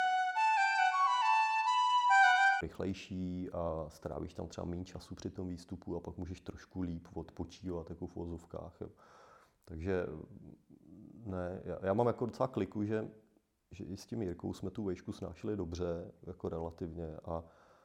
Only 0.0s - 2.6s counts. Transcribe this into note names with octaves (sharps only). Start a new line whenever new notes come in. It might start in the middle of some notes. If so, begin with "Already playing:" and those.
Already playing: F#5
A5
G5
F#5
C#6
B5
A5
B5
G5
F#5
G5